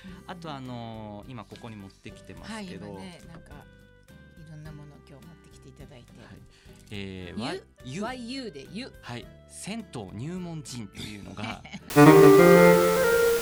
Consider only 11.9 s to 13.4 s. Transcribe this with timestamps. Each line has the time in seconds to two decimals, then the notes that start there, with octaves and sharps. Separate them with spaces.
11.97 D3
12.06 D#3 G4
12.23 D3
12.39 F3
12.44 G4
12.55 A4
12.96 C5
13.04 A#4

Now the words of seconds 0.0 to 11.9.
あとあのー今ここに持ってきてますはいけど、今ねなんかいろんなものを今日持ってきていただいて、はい。えー わゆ YU で U はい、銭湯入門人というのが